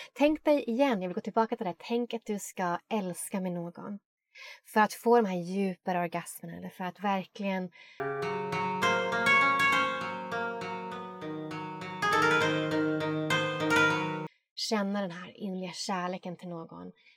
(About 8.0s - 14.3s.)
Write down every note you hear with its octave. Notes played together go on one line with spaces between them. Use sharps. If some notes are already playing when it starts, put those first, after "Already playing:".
Already playing: C#3 G4
F#3
F#3
A#3 C5
A#3
C#5
C#4
C#5
C#4 C5
F#3
A#3
F#3
B3
D#3
F#3
F#3
G#4
D#3 A4
A#4
B4
D#3 C5
D#3
D#3
B3 C5
D#3
A#4
B4
F#3